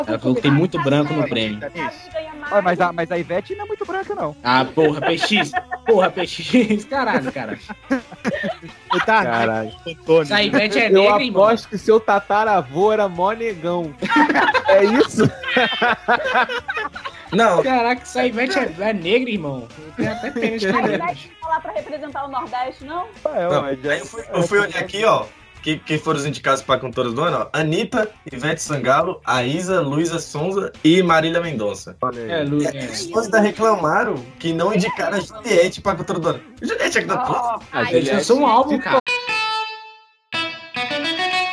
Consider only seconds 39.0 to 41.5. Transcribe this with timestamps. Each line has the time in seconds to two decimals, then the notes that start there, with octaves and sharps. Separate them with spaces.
39.08 B4
39.29 A4
40.34 E4
40.76 B3
40.91 D4
41.04 E4
41.19 F#4
41.33 F#4